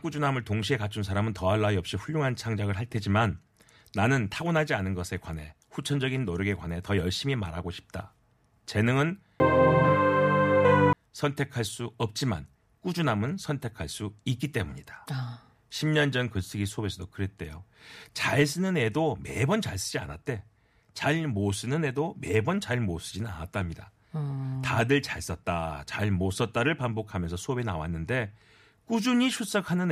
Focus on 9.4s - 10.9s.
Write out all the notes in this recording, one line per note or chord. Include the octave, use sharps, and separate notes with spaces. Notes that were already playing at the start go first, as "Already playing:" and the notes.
Already playing: F2 C3 D#3 C5
G2 D3
G2 D3 B4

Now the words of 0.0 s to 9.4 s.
꾸준함을 동시에 갖춘 사람은 더할 나위 없이 훌륭한 창작을 할 테지만 나는 타고나지 않은 것에 관해 후천적인 노력에 관해 더 열심히 말하고 싶다. 재능은